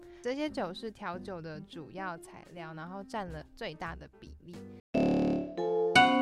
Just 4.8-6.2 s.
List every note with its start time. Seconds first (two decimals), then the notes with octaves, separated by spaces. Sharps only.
4.94 D1 E5
5.58 F3 A4 G#5
5.95 B3 C#4 C5 F#5